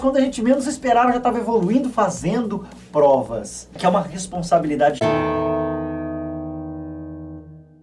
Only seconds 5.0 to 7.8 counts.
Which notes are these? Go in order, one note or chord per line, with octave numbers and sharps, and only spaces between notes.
E2 D#3 A4 E5